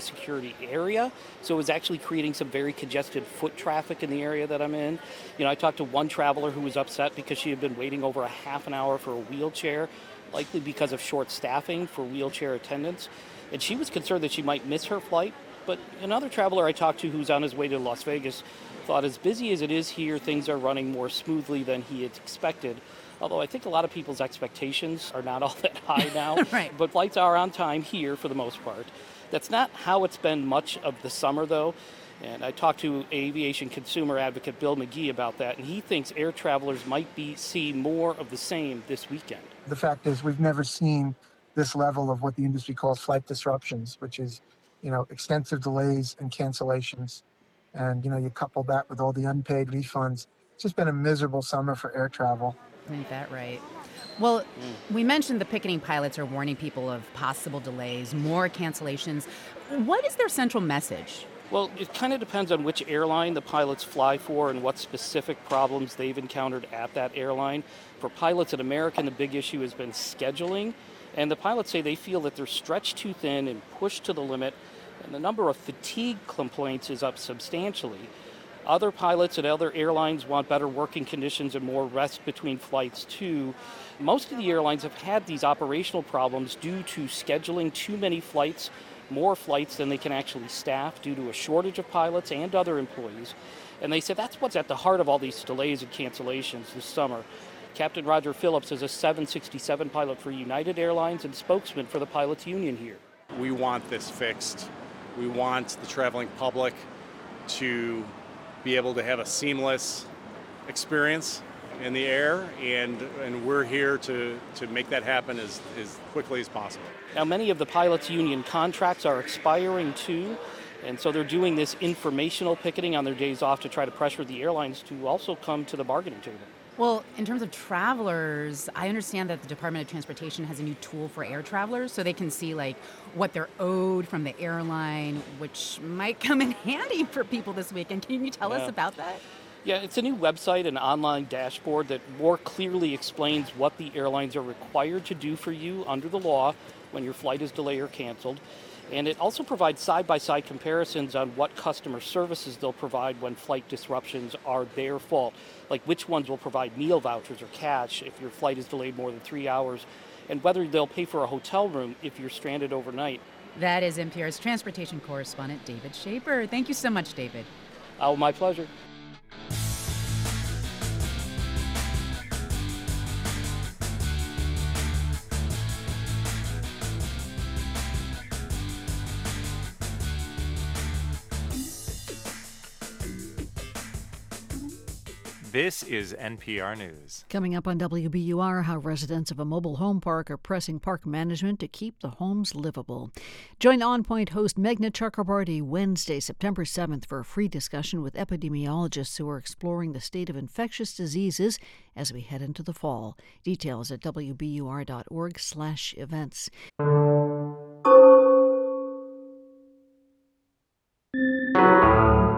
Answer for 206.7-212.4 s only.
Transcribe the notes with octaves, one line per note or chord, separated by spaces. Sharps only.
D3
C#4 B4 C5 A5 C#6 D#6
C4 A6
F#3 E4 G4 G#4 B4
D2 A2 D#6 F6
F#3